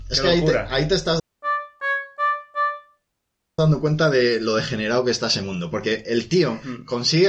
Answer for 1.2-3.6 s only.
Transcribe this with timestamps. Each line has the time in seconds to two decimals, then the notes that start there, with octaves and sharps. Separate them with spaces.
1.44 D5
1.82 C#5
2.18 D5
2.55 D5